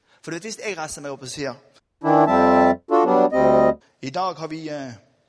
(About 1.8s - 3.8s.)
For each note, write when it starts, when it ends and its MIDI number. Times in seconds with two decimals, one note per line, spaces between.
2.04 2.24 51
2.04 2.24 52
2.04 2.24 62
2.04 2.24 64
2.27 2.71 41
2.27 2.71 53
2.27 2.71 55
2.27 2.71 60
2.27 2.71 76
2.27 2.71 81
2.91 3.04 62
2.91 3.04 65
2.91 3.04 66
2.91 3.04 69
3.04 3.26 54
3.04 3.26 55
3.04 3.26 59
3.04 3.26 62
3.32 3.69 38
3.32 3.69 55
3.32 3.69 60
3.32 3.69 75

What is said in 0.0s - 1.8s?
For hvis jeg reiser meg opp og sier